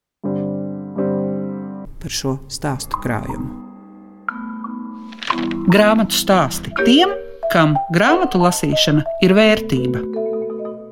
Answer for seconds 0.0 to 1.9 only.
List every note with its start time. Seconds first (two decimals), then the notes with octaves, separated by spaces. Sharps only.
0.24 G2 D3 G3 C4
0.96 G2 D3 G3 C4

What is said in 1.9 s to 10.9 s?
par šo stāstu krājumu. Grāmatu stāsti tiem, kam grāmatu lasīšana ir vērtība.